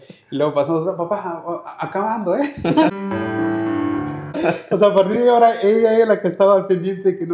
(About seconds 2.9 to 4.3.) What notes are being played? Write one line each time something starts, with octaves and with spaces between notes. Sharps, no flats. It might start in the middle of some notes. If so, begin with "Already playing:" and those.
Already playing: G3
A2
E3
G2
D2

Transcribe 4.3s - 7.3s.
o sea, a partir de ahora, ella es la que estaba al pendiente que no